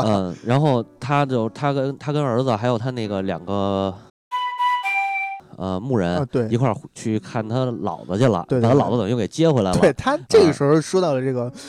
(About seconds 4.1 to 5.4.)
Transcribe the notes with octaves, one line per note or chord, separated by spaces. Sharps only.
B5
B5
G5